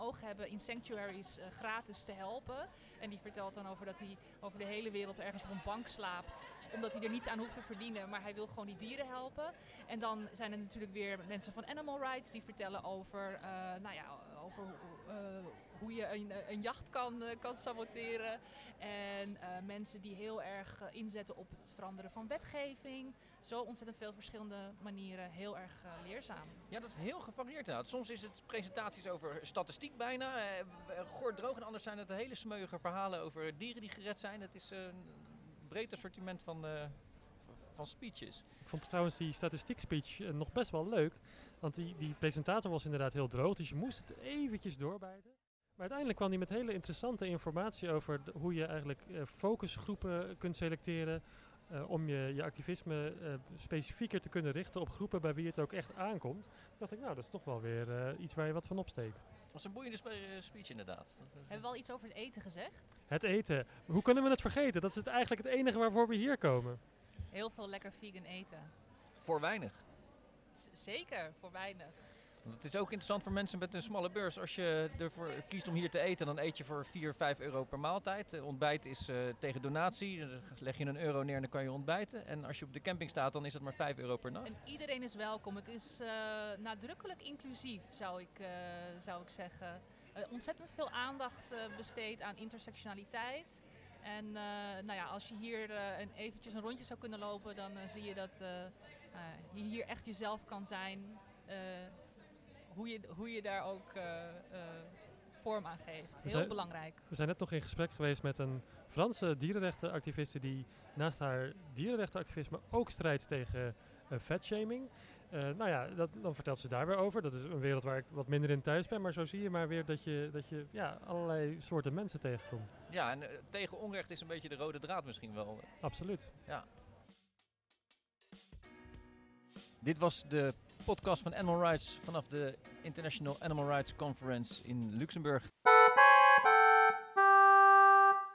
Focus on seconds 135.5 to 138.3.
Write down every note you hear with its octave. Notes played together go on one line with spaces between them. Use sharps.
A4 B4 F#5
C5 C#5 G#5 B5
A4 F#5 G5
G4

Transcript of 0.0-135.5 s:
oog hebben in sanctuaries eh, gratis te helpen. En die vertelt dan over dat hij over de hele wereld ergens op een bank slaapt, omdat hij er niets aan hoeft te verdienen, maar hij wil gewoon die dieren helpen. En dan zijn er natuurlijk weer mensen van Animal Rights die vertellen over, eh, nou ja, over eh, hoe je een, een jacht kan, kan saboteren. En mensen die heel erg inzetten op het veranderen van wetgeving. Zo ontzettend veel verschillende manieren, heel erg leerzaam. Ja, dat is heel gevarieerd inderdaad. Soms is het presentaties over statistiek bijna, eh, eh, goor droog. En anders zijn het hele smeuïge verhalen over dieren die gered zijn. Het is een breed assortiment van, eh, van speeches. Ik vond trouwens die statistiek speech eh, nog best wel leuk. Want die, die presentator was inderdaad heel droog, dus je moest het eventjes doorbijten. Maar uiteindelijk kwam hij met hele interessante informatie over de- hoe je eigenlijk eh, focusgroepen kunt selecteren. Eh, om je, je activisme eh, specifieker te kunnen richten op groepen bij wie het ook echt aankomt. Dacht ik, nou, dat is toch wel weer eh, iets waar je wat van opsteekt. Dat was een boeiende spe- speech inderdaad. Hebben we al iets over het eten gezegd? Het eten. Hoe kunnen we het vergeten? Dat is het eigenlijk het enige waarvoor we hier komen. Heel veel lekker vegan eten. Voor weinig. Z- zeker, voor weinig. Het is ook interessant voor mensen met een smalle beurs. Als je ervoor kiest om hier te eten, dan eet je voor 4, 5 euro per maaltijd. Eh, ontbijt is eh, tegen donatie. Dan leg je een euro neer en dan kan je ontbijten. En als je op de camping staat, dan is het maar 5 euro per nacht. En iedereen is welkom. Het is eh, nadrukkelijk inclusief, zou ik, zou ik zeggen. Ontzettend veel aandacht besteed aan intersectionaliteit. En nou ja, als je hier een, eventjes een rondje zou kunnen lopen, dan zie je dat je hier echt jezelf kan zijn. Hoe, je, hoe je daar ook eh, eh, vorm aan geeft. We Heel zijn- belangrijk. We zijn net nog in gesprek geweest met een Franse dierenrechtenactiviste die naast haar dierenrechtenactivisme ook strijdt tegen eh fatshaming. Eh, nou ja, dat, dan vertelt ze daar weer over. Dat is een wereld waar ik wat minder in thuis ben. Maar zo zie je maar weer dat je, dat je ja, allerlei soorten mensen tegenkomt. Ja, en tegen onrecht is een beetje de rode draad misschien wel. Absoluut. Ja. Dit was de podcast van Animal Rights vanaf de International Animal Rights Conference in Luxemburg